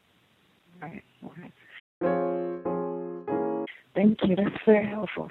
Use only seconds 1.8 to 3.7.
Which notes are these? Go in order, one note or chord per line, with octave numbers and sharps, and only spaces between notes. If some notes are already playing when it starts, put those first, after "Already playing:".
F3 C4 F4 G#4 C#5
F3 C4 F4 G#4 C#5
E3 A#3 C#4 E4 G#4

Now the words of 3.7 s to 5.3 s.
Thank you. That's very helpful.